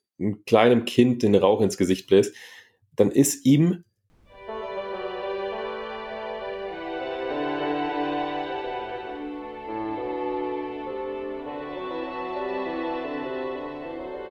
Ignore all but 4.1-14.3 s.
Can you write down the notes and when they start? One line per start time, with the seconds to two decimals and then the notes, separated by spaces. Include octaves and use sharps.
4.32 G4 B4 D5
4.48 A3
4.63 G3
4.77 G3
4.93 F#3
5.22 G3
5.52 A3
6.11 A3
6.41 G3
6.70 E3 E4 G4 B4 F#5 A5
7.00 C3
7.30 D3
7.60 D3
7.90 D3
8.48 C3
8.64 B2
8.79 A2
8.93 B2
9.09 A3 D4 A4
9.67 A2
9.97 B2
10.86 C3
11.45 D3 C4 F#4 B4 E5 A5
11.62 D3
11.75 F#3
11.91 E3
12.05 F#3
12.35 G3
12.66 E3
12.84 E3
13.04 D3
13.24 C3
13.54 D3
13.83 E3 F#4 A4 C5
13.99 F#3
14.13 G3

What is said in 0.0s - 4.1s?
einem kleinen Kind den Rauch ins Gesicht bläst, dann ist ihm